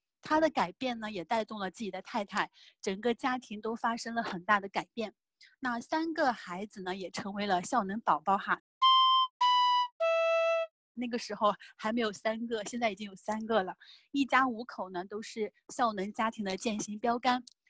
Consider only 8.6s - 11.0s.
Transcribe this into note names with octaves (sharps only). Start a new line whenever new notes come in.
C6
B5
E5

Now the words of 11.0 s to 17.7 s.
那个时候还没有三个，现在已经有三个了。一家五口呢，都是效能家庭的践行标杆。